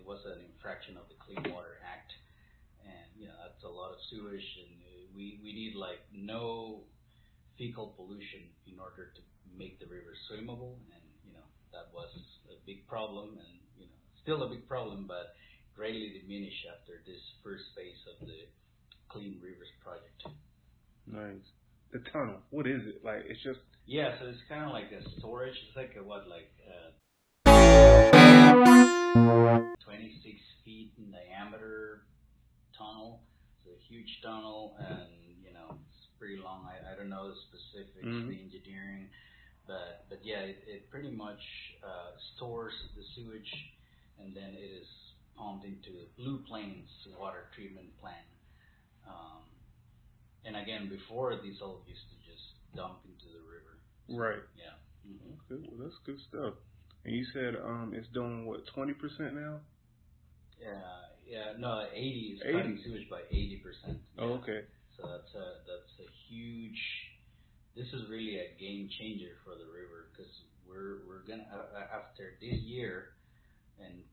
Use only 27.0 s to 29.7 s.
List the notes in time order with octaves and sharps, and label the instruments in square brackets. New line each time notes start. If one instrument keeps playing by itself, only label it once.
[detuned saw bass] A1 [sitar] A2 C#4
[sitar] D3 E3 G3 [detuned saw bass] B3
[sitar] F4
[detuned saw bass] A#2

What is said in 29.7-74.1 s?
26 feet in diameter tunnel. A huge tunnel, and you know it's pretty long. I, I don't know the specifics, mm-hmm. the engineering, but but yeah, it, it pretty much uh, stores the sewage, and then it is pumped into the Blue Plains water treatment plant um, and again, before these all used to just dump into the river. So, right. Yeah. Mm-hmm. Okay, well that's good stuff. And you said um, it's doing what twenty percent now? Yeah, yeah, no, eighty is 80. cutting sewage by eighty percent. Oh, okay. So that's a that's a huge. This is really a game changer for the river because we're we're gonna uh, after this year, and